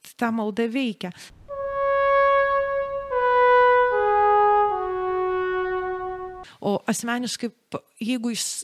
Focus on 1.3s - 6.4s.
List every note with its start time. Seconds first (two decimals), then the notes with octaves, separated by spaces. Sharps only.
1.51 C#5
3.12 B4
3.93 G#4
4.72 F#4